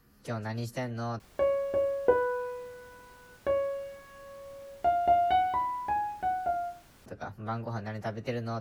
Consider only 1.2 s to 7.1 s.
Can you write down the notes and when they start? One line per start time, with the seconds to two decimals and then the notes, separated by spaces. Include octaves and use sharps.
1.39 C#5
1.74 C#5
2.08 B4
3.47 C#5
4.84 F5
5.08 F5
5.31 F#5
5.54 B5
5.88 G#5
6.23 F#5
6.46 F5